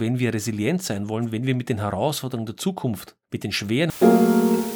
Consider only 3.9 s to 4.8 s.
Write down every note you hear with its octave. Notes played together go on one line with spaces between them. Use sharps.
F#3 A3 A#3 G#4 A#4 F5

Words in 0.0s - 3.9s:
wenn wir resilient sein wollen, wenn wir mit den Herausforderungen der Zukunft, mit den schweren